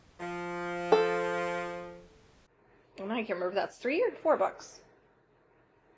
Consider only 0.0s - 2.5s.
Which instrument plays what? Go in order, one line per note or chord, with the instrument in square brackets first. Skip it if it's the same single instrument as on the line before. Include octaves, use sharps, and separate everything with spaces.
[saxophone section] F3
[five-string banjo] A4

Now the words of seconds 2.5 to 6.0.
I can't remember if that's 3 or 4 books